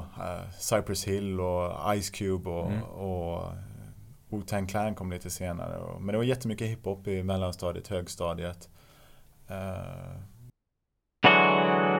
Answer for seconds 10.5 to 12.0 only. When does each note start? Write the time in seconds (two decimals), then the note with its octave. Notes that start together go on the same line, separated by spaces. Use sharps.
11.24 D3 E3 F#3 G#3 F#4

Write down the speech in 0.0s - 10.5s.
Uh, Cypress Hill och Ice Cube och, mm. och Wu-Tang Clan kom lite senare. Och, men det var jättemycket hiphop i mellanstadiet, högstadiet. Uh,